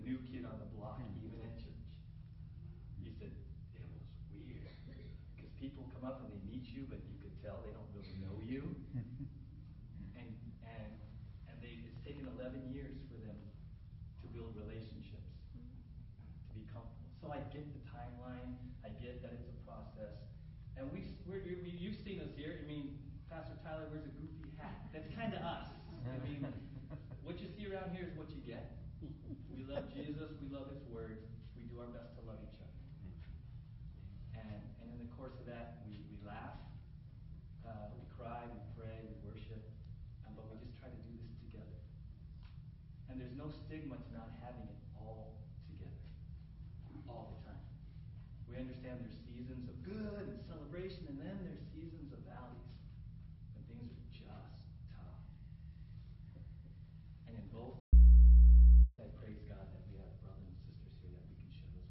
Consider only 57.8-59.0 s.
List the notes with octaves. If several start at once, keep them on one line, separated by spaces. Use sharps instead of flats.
A#1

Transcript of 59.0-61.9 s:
I praise God that we have brothers and sisters here that we can share those